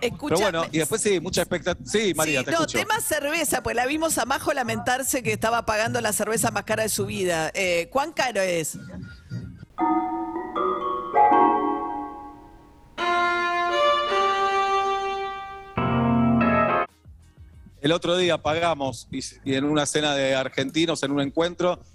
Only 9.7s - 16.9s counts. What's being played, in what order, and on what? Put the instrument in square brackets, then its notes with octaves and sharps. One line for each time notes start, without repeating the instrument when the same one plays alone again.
[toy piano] D#4 E4 F#5 D#6
F4
F4 F#4 B4 D5 D6 D#6
C#6
G#4 A#4 C#5 F5 F#5 G#5
D4 E4 F#4 A#5 C#6
[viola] F4
D5
G4
[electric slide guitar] F2 C3 A#3 E4
G#4 A4 C#5 D#5 E5
F4 G4 G#4 C5 C#5 D#5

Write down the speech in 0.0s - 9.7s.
Escucha- Pero bueno, y después sí, mucha expectativa. Sí, María, sí, te no, escucho. tema cerveza, pues la vimos a Majo lamentarse que estaba pagando la cerveza más cara de su vida. Eh, ¿Cuán caro es?